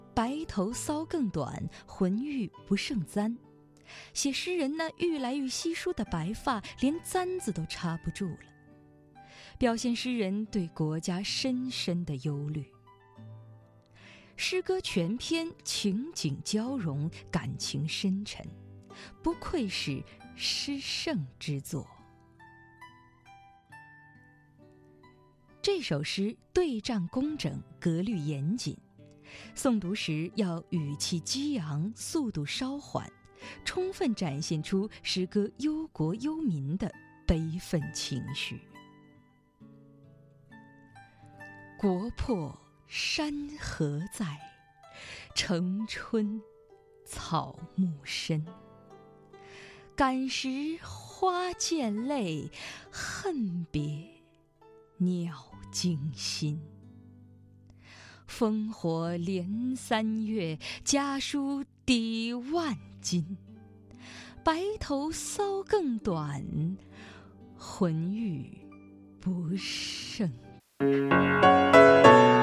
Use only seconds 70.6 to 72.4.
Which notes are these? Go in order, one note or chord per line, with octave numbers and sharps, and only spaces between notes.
C#3
F#1
F#1 C#5 F#5
C#3 B4 E5
B2 A4 C#5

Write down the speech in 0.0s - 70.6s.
“白头搔更短，浑欲不胜簪”，写诗人那愈来愈稀疏的白发，连簪子都插不住了，表现诗人对国家深深的忧虑。诗歌全篇情景交融，感情深沉，不愧是诗圣之作。这首诗对仗工整，格律严谨，诵读时要语气激昂，速度稍缓，充分展现出诗歌忧国忧民的悲愤情绪。国破。山河在，城春草木深。感时花溅泪，恨别鸟惊心。烽火连三月，家书抵万金。白头搔更短，浑欲不胜